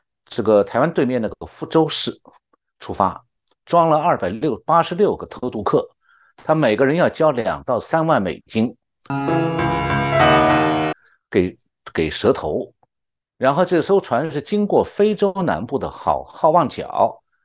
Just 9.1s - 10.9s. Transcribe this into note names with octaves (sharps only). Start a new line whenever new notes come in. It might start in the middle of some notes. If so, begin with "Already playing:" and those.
Already playing: C#3
E3
C#2
C#2
E5
D#2 D#5 F#5
D#2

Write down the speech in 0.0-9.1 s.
这个台湾对面那个福州市出发，装了二百六八十六个偷渡客。他每个人要交两到三万美金